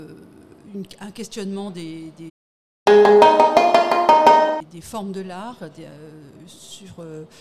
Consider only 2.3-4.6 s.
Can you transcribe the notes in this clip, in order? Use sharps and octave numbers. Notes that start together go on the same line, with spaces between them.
G#3
G#3
D#4
D#4
F4
F4
F4
D#4
D#4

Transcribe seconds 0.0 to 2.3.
un questionnement des,